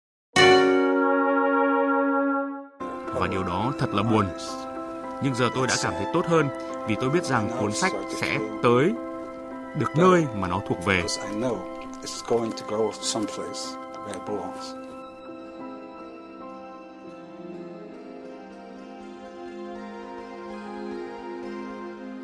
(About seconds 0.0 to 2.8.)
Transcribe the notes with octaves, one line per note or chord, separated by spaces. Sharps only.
C#4 F#4 A#4 D5